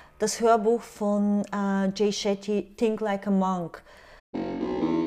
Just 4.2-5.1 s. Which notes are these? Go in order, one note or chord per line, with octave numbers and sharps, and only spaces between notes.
F#1
B1
E2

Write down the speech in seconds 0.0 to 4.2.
das Hörbuch von äh, Jay Shetty, Think Like a Monk.